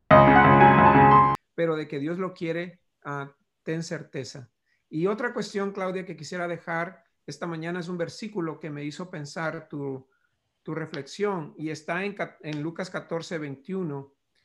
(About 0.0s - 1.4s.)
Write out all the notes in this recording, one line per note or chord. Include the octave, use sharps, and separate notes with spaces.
C#2 D#5
C#3
F#5
C#2
F#3 G#5
C#2
A5
C#3
C6